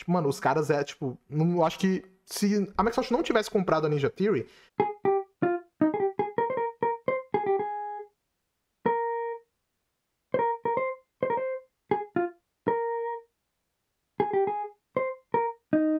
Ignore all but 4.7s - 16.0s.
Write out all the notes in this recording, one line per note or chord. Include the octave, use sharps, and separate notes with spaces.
G#4
G4
F4
D#4
G#4
G4
G#4
A#4
C5
A#4
A#4
C5
G#4
G4
G#4
A#4
C5
A#4
A#4
C5
C5
A#4
C5
G#4
F4
A#4
G#4
G4
G#4
C5
A#4
D#4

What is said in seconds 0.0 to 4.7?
Tipo, mano, os caras é, tipo, não eu acho que se a Microsoft não tivesse comprado a Ninja Theory,